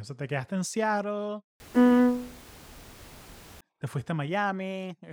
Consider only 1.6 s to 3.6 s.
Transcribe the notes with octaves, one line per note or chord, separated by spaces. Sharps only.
B3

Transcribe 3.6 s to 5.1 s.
¿Te fuiste a Miami?